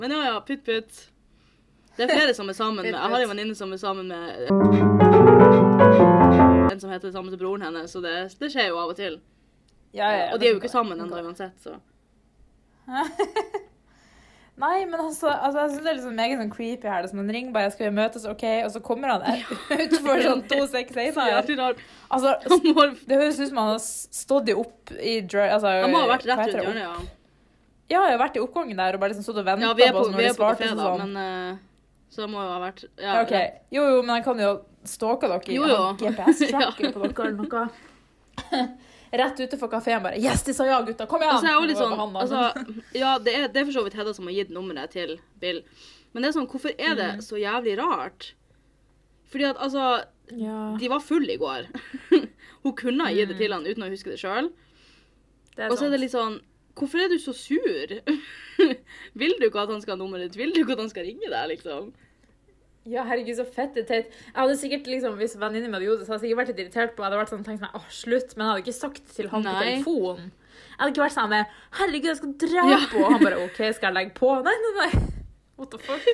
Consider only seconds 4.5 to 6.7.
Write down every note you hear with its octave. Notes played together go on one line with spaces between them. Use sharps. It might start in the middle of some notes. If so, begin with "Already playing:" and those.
Already playing: G3
G#2
G#2
F#3 G#4
G4 A4
B2
G#4 A#4
G3 A4 B4
G3
A2 B4 C#5
F3
F2
F2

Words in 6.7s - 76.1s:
en som heter det samme som broren hennes, så det, det skjer jo av og til. Ja, ja, og de er jo ikke sammen ennå uansett, så. Nei, men altså, altså jeg synes det er liksom meget sånn creepy her. Det er som en ring bare, skal vi møtes, OK? Og så kommer han utfor sånn to seks rart. Altså, det høres ut som han har stått i opp i altså, han må ha vært rett rundt hjørnet, ja. Ja, jeg har vært i oppgangen der og bare liksom stått og venta Ja, på på, oss når vi de svarte kafé, sånn da, sånn. men eh, Så det må jo ha vært ja, Ja, okay. Jo, jo, men jeg kan jo stalke dere Jo, jo. GPS-tracker på dere eller noe. Rett utenfor kafeen bare Yes, de sa ja, gutta! Kom igjen! Altså, sånn, han, altså, ja, det er, det er for så vidt Hedda som har gitt nummeret til Bill. Men det er sånn, hvorfor er det Mm. så jævlig rart? Fordi at, altså ja, De var fulle i går. Hun kunne ha gitt det til han uten å huske det sjøl. Og så er det litt sånn Hvorfor er du så sur? Vil du ikke at han skal ha nummeret ditt? Vil du ikke at han skal ringe deg, liksom? Ja, herregud, så fett det er teit. Jeg hadde sikkert, liksom, Hvis venninnen min hadde gjort det, så hadde jeg sikkert vært litt irritert på. Jeg hadde vært sånn, tenkt meg, åh, slutt, Men jeg hadde ikke sagt til han på telefonen. Jeg hadde ikke vært sånn med Herregud, jeg skal dra Ja. på', Og han bare OK, skal jeg legge på? Nei, nei, nei. What the fuck?